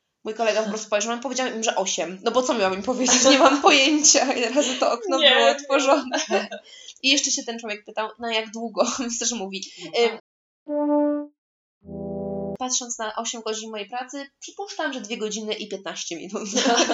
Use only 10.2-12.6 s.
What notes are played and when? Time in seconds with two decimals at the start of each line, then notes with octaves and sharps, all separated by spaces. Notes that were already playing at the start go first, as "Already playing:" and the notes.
10.69 D4
11.84 E2 E3 G3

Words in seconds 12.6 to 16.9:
patrząc na 8 godzin mojej pracy, przypuszczam, że 2 godziny i 15 minut.